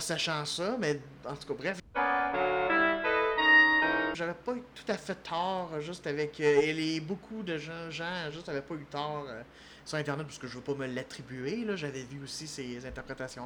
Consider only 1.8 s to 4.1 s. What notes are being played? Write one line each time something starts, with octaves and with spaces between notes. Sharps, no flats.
A#3 B3 C#4 B4 D5 G#5
D3 F#3 F5
G3 E4
A4 B4 D#5
F#2 D#4 C#5 A#5
G#2 E3 C#4 D#4 A#4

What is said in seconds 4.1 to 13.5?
j'avais pas eu tout à fait tort juste avec et beaucoup de gens, gens juste avaient pas eu tort sur internet parce que je veux pas me l'attribuer j'avais vu aussi ces interprétations